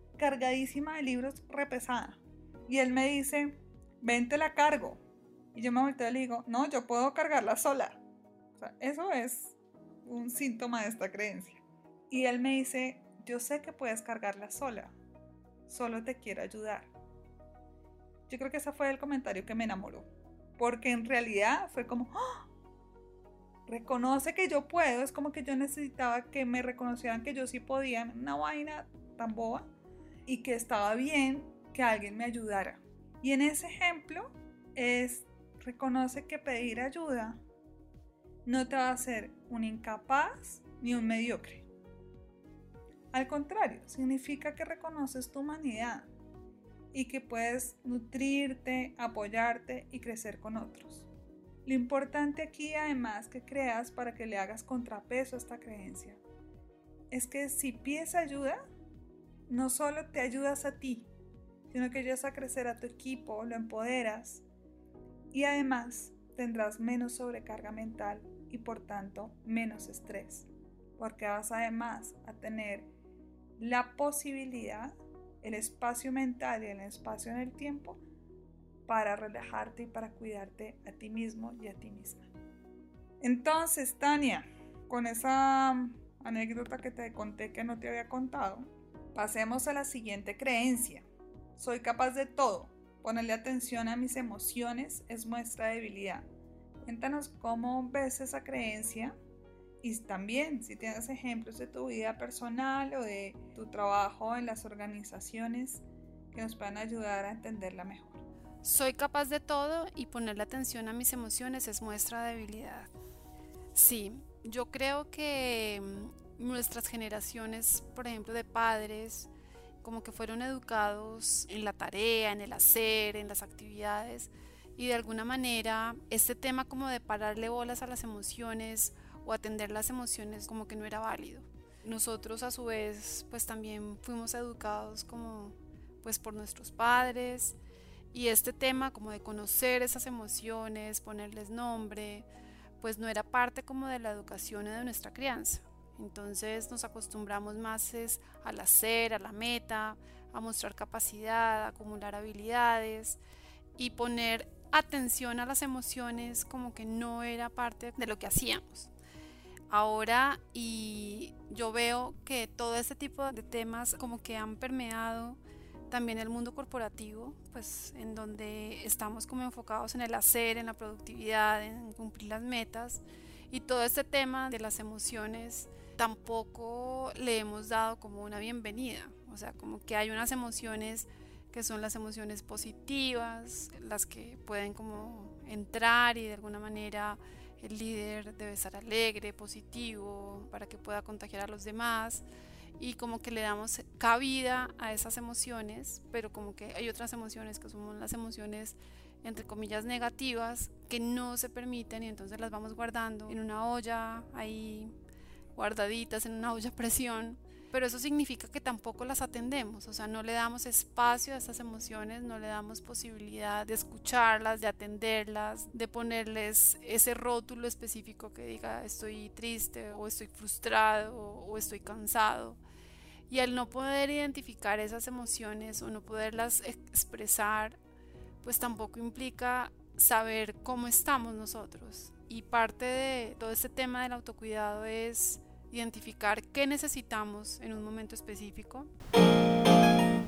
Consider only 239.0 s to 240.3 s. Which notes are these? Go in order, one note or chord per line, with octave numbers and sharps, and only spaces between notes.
A#2 F3 G#3 D4 F4 A#4
A#2 F3 G#3 D4 F4 C5
G#5
A#5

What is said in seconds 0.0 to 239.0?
cargadísima de libros repesada. Y él me dice, vente la cargo. Y yo me volteo y le digo, no, yo puedo cargarla sola. O sea, eso es un síntoma de esta creencia. Y él me dice, yo sé que puedes cargarla sola. Solo te quiero ayudar. Yo creo que ese fue el comentario que me enamoró. Porque en realidad fue como, ¡Ah! Reconoce que yo puedo, es como que yo necesitaba que me reconocieran que yo sí podía, una vaina tan boba, y que estaba bien que alguien me ayudara. Y en ese ejemplo es, reconoce que pedir ayuda no te va a hacer un incapaz ni un mediocre. Al contrario, significa que reconoces tu humanidad y que puedes nutrirte, apoyarte y crecer con otros. Lo importante aquí además que creas para que le hagas contrapeso a esta creencia es que si pides ayuda, no solo te ayudas a ti, sino que ayudas a crecer a tu equipo, lo empoderas y además tendrás menos sobrecarga mental y por tanto menos estrés, porque vas además a tener la posibilidad, el espacio mental y el espacio en el tiempo para relajarte y para cuidarte a ti mismo y a ti misma. Entonces, Tania, con esa anécdota que te conté que no te había contado, pasemos a la siguiente creencia. Soy capaz de todo. Ponerle atención a mis emociones es muestra de debilidad. Cuéntanos cómo ves esa creencia y también si tienes ejemplos de tu vida personal o de tu trabajo en las organizaciones que nos puedan ayudar a entenderla mejor. Soy capaz de todo y ponerle atención a mis emociones es muestra de debilidad. Sí, yo creo que mm, nuestras generaciones, por ejemplo, de padres, como que fueron educados en la tarea, en el hacer, en las actividades, y de alguna manera este tema como de pararle bolas a las emociones o atender las emociones como que no era válido. Nosotros a su vez pues también fuimos educados como pues por nuestros padres y este tema como de conocer esas emociones, ponerles nombre, pues no era parte como de la educación de nuestra crianza. Entonces nos acostumbramos más es al hacer, a la meta, a mostrar capacidad, a acumular habilidades y poner atención a las emociones como que no era parte de lo que hacíamos. Ahora y yo veo que todo este tipo de temas como que han permeado también el mundo corporativo, pues en donde estamos como enfocados en el hacer, en la productividad, en cumplir las metas. Y todo este tema de las emociones tampoco le hemos dado como una bienvenida, o sea, como que hay unas emociones que son las emociones positivas, las que pueden como entrar y de alguna manera el líder debe estar alegre, positivo, para que pueda contagiar a los demás y como que le damos cabida a esas emociones, pero como que hay otras emociones que son las emociones entre comillas negativas que no se permiten y entonces las vamos guardando en una olla ahí guardaditas en una olla a presión pero eso significa que tampoco las atendemos, o sea, no le damos espacio a estas emociones, no le damos posibilidad de escucharlas, de atenderlas, de ponerles ese rótulo específico que diga estoy triste o estoy frustrado o estoy cansado. Y al no poder identificar esas emociones o no poderlas expresar, pues tampoco implica saber cómo estamos nosotros. Y parte de todo este tema del autocuidado es identificar qué necesitamos en un momento específico